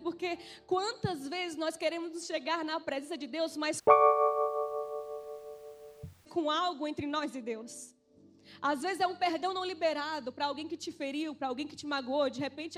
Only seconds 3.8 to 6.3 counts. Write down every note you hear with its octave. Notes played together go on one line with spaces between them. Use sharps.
A4 D5 F#5 C#6 D6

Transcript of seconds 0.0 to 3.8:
porque quantas vezes nós queremos chegar na presença de Deus, mas